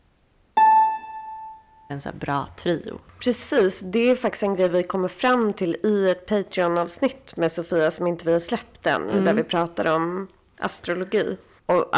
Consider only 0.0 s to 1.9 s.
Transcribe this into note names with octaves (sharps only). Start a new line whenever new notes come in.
A5